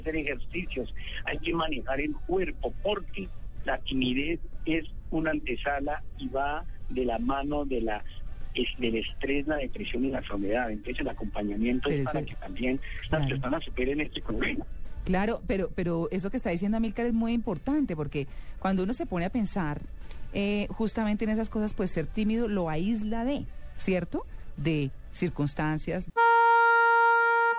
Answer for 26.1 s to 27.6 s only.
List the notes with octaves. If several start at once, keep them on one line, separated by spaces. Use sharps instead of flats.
A#4